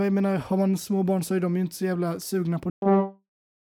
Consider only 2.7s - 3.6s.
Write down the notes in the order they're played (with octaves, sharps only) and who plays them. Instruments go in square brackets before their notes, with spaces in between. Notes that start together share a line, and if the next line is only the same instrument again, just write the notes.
[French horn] G3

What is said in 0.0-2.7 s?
Jag menar, har man små barn så är de ju inte så jävla sugna på